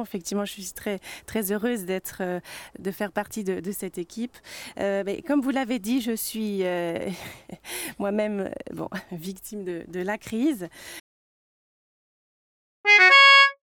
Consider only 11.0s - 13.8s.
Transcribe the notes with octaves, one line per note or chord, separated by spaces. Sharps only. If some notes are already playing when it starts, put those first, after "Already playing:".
G#4
F#4
C#5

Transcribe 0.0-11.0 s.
Effectivement, je suis très très heureuse d'être, euh, de faire partie de, cette équipe. mais comme vous l'avez dit, je suis moi-même victime de, de la crise,